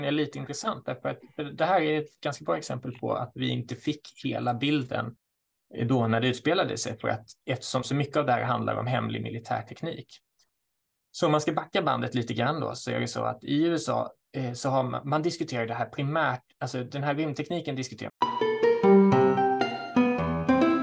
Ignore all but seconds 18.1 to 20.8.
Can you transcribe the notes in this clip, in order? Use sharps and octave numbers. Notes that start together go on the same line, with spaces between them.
B5
A4
A#4
G3
C3
G5
F5
B3
E2
C4
E4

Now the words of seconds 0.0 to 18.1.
är lite intressant därför att det här är ett ganska bra exempel på att vi inte fick hela bilden eh, då när det utspelade sig för att eftersom så mycket av det här handlar om hemlig militärteknik. Så om man ska backa bandet lite grann då så är det så att i USA Eh, så har man, man diskuterar det här primärt, alltså den här rymdtekniken diskuterar